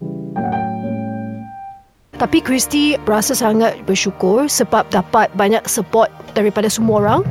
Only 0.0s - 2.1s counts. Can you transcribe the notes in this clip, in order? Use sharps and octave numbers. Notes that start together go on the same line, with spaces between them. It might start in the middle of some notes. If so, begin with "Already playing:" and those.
Already playing: C#3 E3 G3
A2 F#3 C#4 G5
F#5
G5
A2 G3 C#4